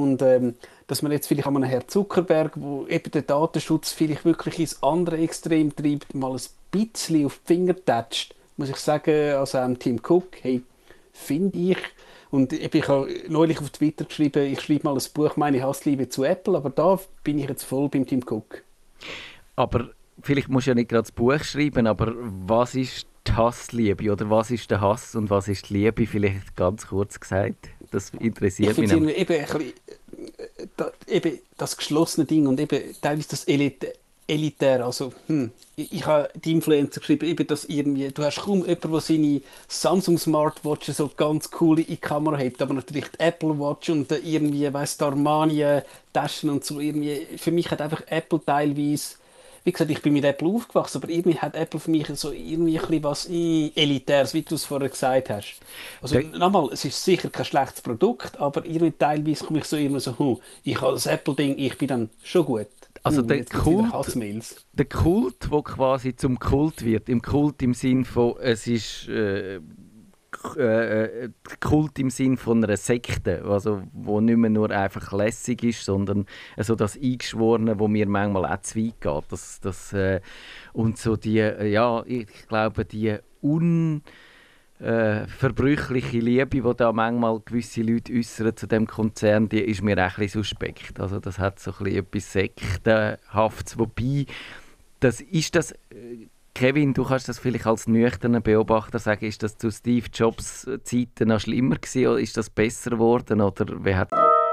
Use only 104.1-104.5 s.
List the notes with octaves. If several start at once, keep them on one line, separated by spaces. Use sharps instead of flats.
A#4 D#5 E5